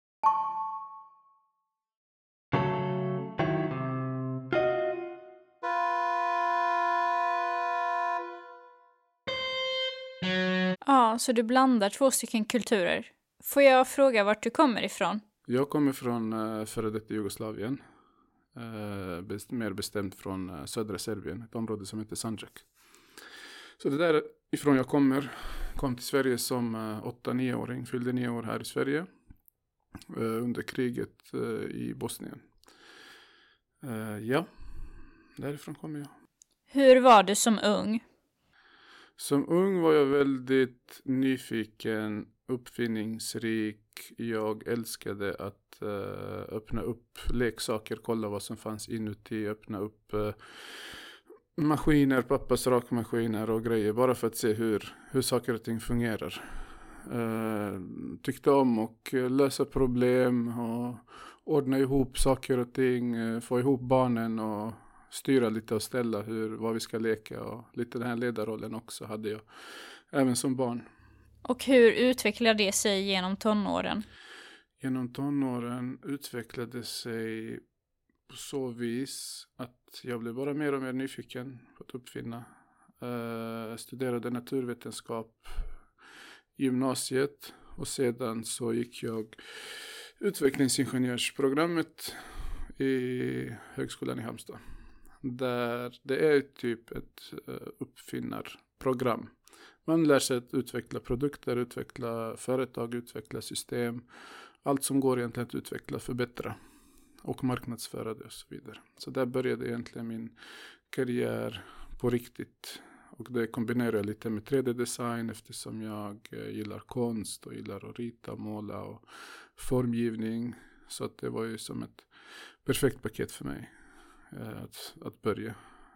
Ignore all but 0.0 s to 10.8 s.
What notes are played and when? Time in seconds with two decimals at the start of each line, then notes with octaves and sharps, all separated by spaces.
0.23 A5 C#6
2.53 C#3 F#3 A3 A4
3.39 D#3 F#3 E4
3.71 C3
4.53 F4 F#4 D#5
5.63 F4 B4
9.28 C5
10.23 F#3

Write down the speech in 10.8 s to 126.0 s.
Ja, så du blandar två stycken kulturer. Får jag fråga vart du kommer ifrån? Jag kommer från uh, före detta Jugoslavien. Best, mer bestämt från uh, södra Serbien, ett område som heter Sandjak. Så det där ifrån jag kommer, kom till Sverige som uh, 8-9-åring, fyllde 9 år här i Sverige. under kriget i Bosnien. ja, därifrån kommer jag. Hur var du som ung? Som ung var jag väldigt nyfiken, uppfinningsrik. Jag älskade att uh, öppna upp leksaker, kolla vad som fanns inuti, öppna upp uh, maskiner, pappas rakmaskiner och grejer. Bara för att se hur, hur saker och ting fungerar. Uh, tyckte om att lösa problem och ordna ihop saker och ting, få ihop barnen och styra lite och ställa hur, vad vi ska leka och lite den här ledarrollen också hade jag även som barn. Och hur utvecklade det sig genom tonåren? Genom tonåren utvecklade sig på så vis att jag blev bara mer och mer nyfiken på att uppfinna. Uh, studerade naturvetenskap i gymnasiet och sedan så gick jag utvecklingsingenjörsprogrammet i Högskolan i Halmstad. Där det är typ ett eh, uppfinnarprogram. Man lär sig att utveckla produkter, utveckla företag, utveckla system. Allt som går egentligen att utveckla, förbättra och marknadsföra det och så vidare. Så där började egentligen min karriär på riktigt. Och det kombinerar jag lite med 3D-design eftersom jag eh, gillar konst och gillar att rita, måla och formgivning. Så att det var ju som ett perfekt paket för mig. Eh, att, att börja.